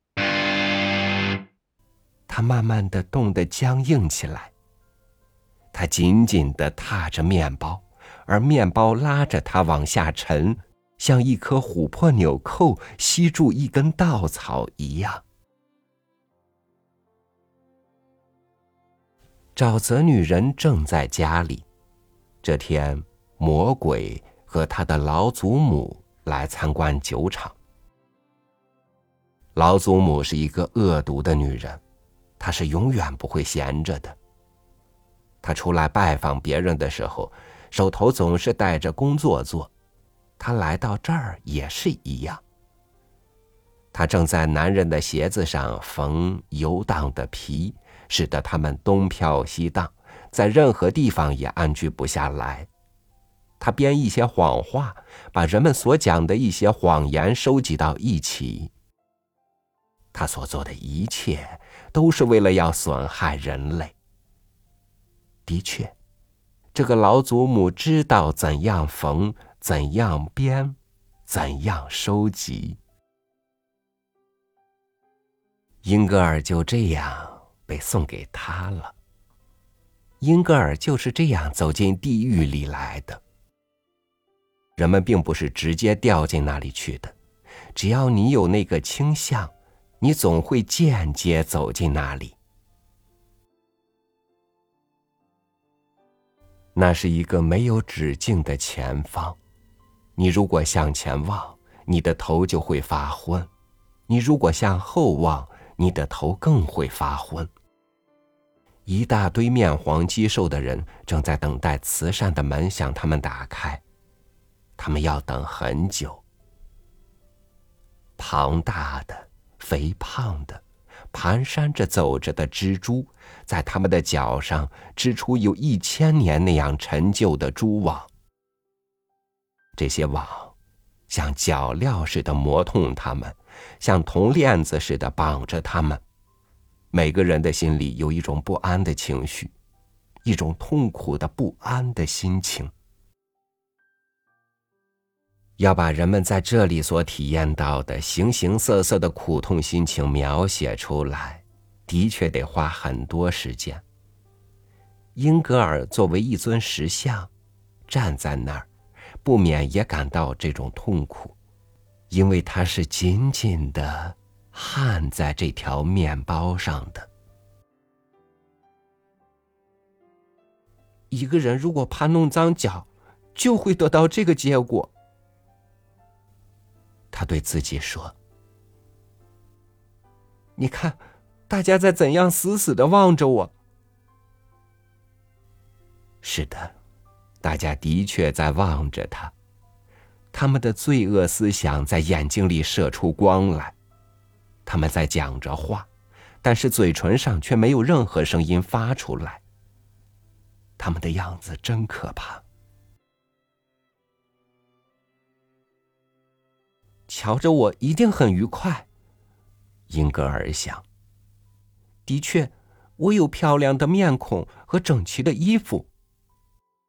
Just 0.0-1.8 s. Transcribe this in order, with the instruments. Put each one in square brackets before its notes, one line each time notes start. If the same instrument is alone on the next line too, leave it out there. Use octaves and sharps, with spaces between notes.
[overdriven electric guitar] G2 F4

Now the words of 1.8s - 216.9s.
他慢慢的冻得僵硬起来。他紧紧的踏着面包，而面包拉着他往下沉，像一颗琥珀纽扣吸住一根稻草一样。沼泽女人正在家里。这天，魔鬼和他的老祖母来参观酒厂。老祖母是一个恶毒的女人，她是永远不会闲着的。她出来拜访别人的时候，手头总是带着工作做。她来到这儿也是一样。她正在男人的鞋子上缝游荡的皮。使得他们东飘西荡，在任何地方也安居不下来。他编一些谎话，把人们所讲的一些谎言收集到一起。他所做的一切都是为了要损害人类。的确，这个老祖母知道怎样缝，怎样编，怎样收集。英格尔就这样。被送给他了。英格尔就是这样走进地狱里来的。人们并不是直接掉进那里去的，只要你有那个倾向，你总会间接走进那里。那是一个没有止境的前方。你如果向前望，你的头就会发昏；你如果向后望，你的头更会发昏。一大堆面黄肌瘦的人正在等待慈善的门向他们打开，他们要等很久。庞大的、肥胖的、蹒跚着走着的蜘蛛，在他们的脚上织出有一千年那样陈旧的蛛网。这些网像脚镣似的磨痛他们，像铜链子似的绑着他们。每个人的心里有一种不安的情绪，一种痛苦的不安的心情。要把人们在这里所体验到的形形色色的苦痛心情描写出来，的确得花很多时间。英格尔作为一尊石像，站在那儿，不免也感到这种痛苦，因为他是紧紧的。焊在这条面包上的。一个人如果怕弄脏脚，就会得到这个结果。他对自己说：“你看，大家在怎样死死的望着我。”是的，大家的确在望着他。他们的罪恶思想在眼睛里射出光来，他们在讲着话，但是嘴唇上却没有任何声音发出来。他们的样子真可怕。瞧着我一定很愉快，英格尔想。的确，我有漂亮的面孔和整齐的衣服。